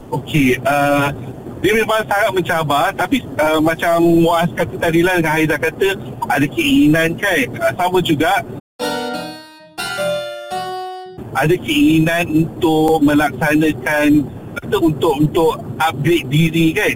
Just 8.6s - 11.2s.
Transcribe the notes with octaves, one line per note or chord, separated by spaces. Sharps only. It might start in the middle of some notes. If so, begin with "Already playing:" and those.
B3 D4 A#4 F#5
D#4
F4 G4 F#5 B5 C6
F4 D5
F#4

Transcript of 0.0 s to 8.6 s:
Okey, uh, dia memang sangat mencabar tapi uh, macam Muaz kata tadi lah dengan Haizah kata ada keinginan kan uh, sama juga